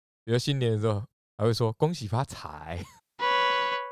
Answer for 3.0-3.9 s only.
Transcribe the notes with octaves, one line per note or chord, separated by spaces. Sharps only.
B4 C#5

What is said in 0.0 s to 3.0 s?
比如新年的时候还会说恭喜发财，